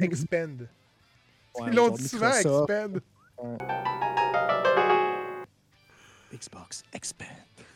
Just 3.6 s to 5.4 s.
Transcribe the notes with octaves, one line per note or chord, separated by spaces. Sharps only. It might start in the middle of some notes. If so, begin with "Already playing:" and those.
Already playing: C2 C3 F3 F#5 G#5
G5 A5
A5 B5
G#5 A#5
G#5 A#5
D#5 F5
D5 E5
C5 D5
F#4 G#4
F#4 G#4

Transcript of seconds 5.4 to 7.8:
Xbox, Expand.